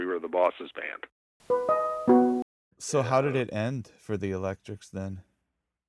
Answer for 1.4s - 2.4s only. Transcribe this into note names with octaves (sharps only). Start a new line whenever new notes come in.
B4
D#5
B3 F#4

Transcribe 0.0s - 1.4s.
were the boss's band.